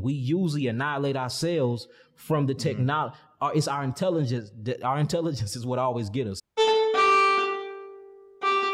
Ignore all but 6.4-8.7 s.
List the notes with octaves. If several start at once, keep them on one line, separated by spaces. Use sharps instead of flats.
A4
G4
G4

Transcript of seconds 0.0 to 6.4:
We usually annihilate ourselves from the technology. It's our intelligence. Our intelligence is what always get us.